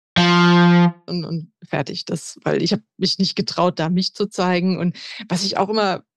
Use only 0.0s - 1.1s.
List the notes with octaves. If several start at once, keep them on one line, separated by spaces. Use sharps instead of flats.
F3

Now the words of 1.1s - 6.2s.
und, und fertig. Das, weil ich habe mich nicht getraut, da mich zu zeigen. Und was ich auch immer